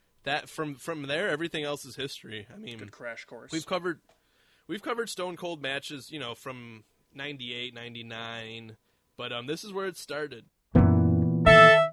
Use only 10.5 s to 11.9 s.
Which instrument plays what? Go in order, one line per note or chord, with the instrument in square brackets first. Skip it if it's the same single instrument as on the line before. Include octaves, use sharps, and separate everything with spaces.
[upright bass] F#2 E4 [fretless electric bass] A#2 E3 B3
[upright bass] D#3 [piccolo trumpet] A4 [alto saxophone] E5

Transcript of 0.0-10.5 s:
that from from there, everything else is history. I mean, Good crash course. We've covered we've covered Stone Cold matches, you know, from 98, 99, but um this is where it started.